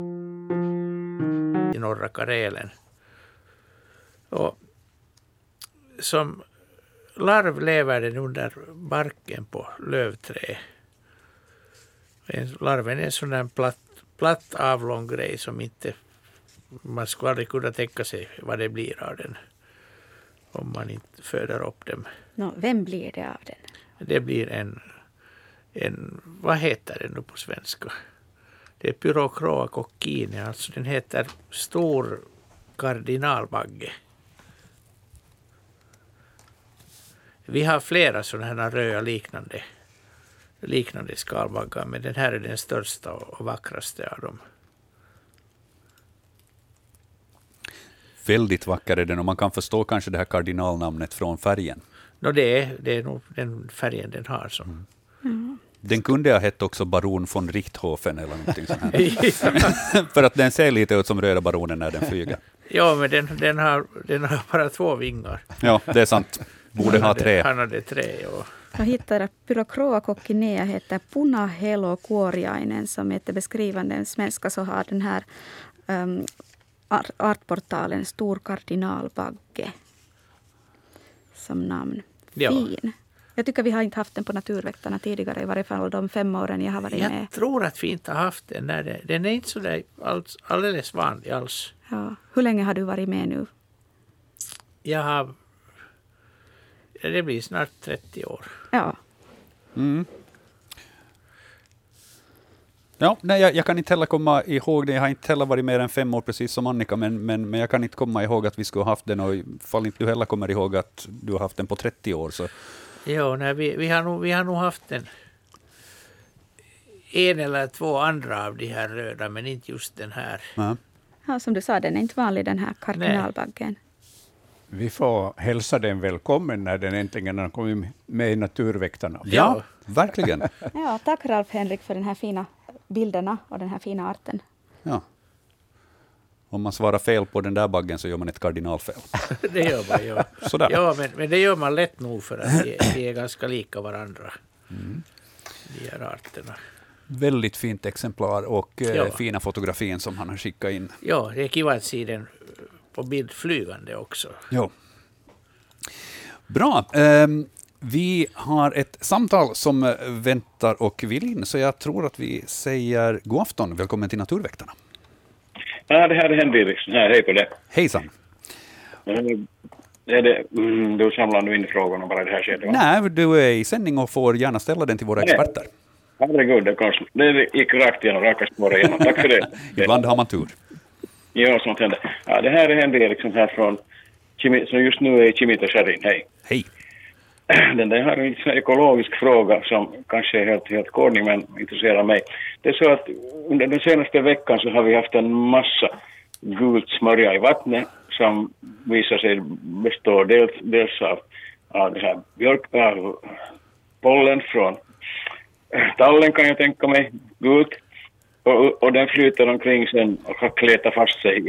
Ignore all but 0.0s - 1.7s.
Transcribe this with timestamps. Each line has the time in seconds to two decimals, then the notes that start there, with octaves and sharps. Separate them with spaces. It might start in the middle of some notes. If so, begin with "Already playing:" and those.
Already playing: F3
0.50 F3
1.20 D#3
1.54 F#3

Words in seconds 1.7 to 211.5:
i norra Karelen. Och som larv lever den under barken på lövträ. Larven är en sån där platt, platt avlång grej som inte man skulle aldrig kunna tänka sig vad det blir av den om man inte föder upp dem. No, vem blir det av den? Det blir en, en vad heter det nu på svenska? Det är Pyrocroa coccine, alltså den heter stor kardinalbagge. Vi har flera sådana här röda liknande, liknande skalbaggar, men den här är den största och vackraste av dem. Väldigt vacker är den och man kan förstå kanske det här kardinalnamnet från färgen. No, det, är, det är nog den färgen den har. Så. Mm. Mm. Den kunde ha hett också baron von Richthofen eller någonting sånt. För att den ser lite ut som röda baronen när den flyger. Ja, men den, den, har, den har bara två vingar. Ja, det är sant. Borde ha tre. Han hade tre. Och... Jag hittade Pyrocroa coccinea heter Puna Helo kuoriainen som heter beskrivande svenska så har den här um, artportalen Stor kardinalbagge som namn. Ja. Fin. Jag tycker vi har inte haft den på Naturväktarna tidigare, i varje fall de fem åren jag har varit jag med. Jag tror att vi inte har haft den. När den är inte så där alls, alldeles vanlig alls. Ja. Hur länge har du varit med nu? Jag har... Det blir snart 30 år. Ja. Mm. Ja, nej, jag, jag, kan inte heller komma ihåg det. Jag har inte heller varit mer än fem år, precis som Annika, men, men, men jag kan inte komma ihåg att vi skulle ha haft den. Och ifall inte du heller kommer ihåg att du har haft den på 30 år, så... Jo, nej, vi, vi, har nog, vi har nog haft den en eller två andra av de här röda, men inte just den här. Ja, ja som du sa, den är inte vanlig den här kardinalbaggen. Vi får hälsa den välkommen när den äntligen har kommit med i Naturväktarna. Ja, ja verkligen. ja, tack Ralf Henrik för den här fina bilderna och den här fina arten. Ja. Om man svarar fel på den där baggen så gör man ett kardinalfel. det gör man, ja. Sådär. ja men, men det gör man lätt nog för att de, de är ganska lika varandra. Mm. De här arterna. Väldigt fint exemplar och eh, ja. fina fotografin som han har skickat in. Ja, det är kul att se den på bild flygande också. Ja. Bra. Um, vi har ett samtal som väntar och vill in, så jag tror att vi säger god afton. Välkommen till Naturväktarna. Ja, det här är Henry Eriksson. Hej på det. Hejsan. Är det, mm, du samlar nu in frågorna bara i det här skedet? Nej, du är i sändning och får gärna ställa den till våra Nej. experter. Herregud, det, kom, det gick rakt igenom, raka spår igenom. Tack för det. Ibland har man tur. Ja, sånt händer. Ja, det här är Henry Eriksson här från, som just nu är i Kimita Hej. Hej. Den där har en ekologisk fråga som kanske är helt, helt kornig men intresserar mig. Det är så att under den senaste veckan så har vi haft en massa gult smörja i vattnet som visar sig bestå dels, dels av, av det här björk, av pollen från tallen kan jag tänka mig, gult. Och, och den flyter omkring sen och har kletat fast sig